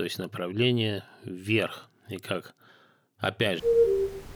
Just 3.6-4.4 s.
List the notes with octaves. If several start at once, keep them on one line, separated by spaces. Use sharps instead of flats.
A#4
A#4
G4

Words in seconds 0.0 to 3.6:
есть направление вверх. И как опять